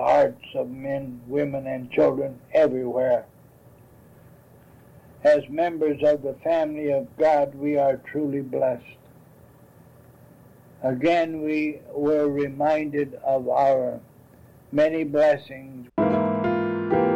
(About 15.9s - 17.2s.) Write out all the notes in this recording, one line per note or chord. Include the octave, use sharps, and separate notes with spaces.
G#2 E3 A#3 E4
E4
F4
E3 A#3 G4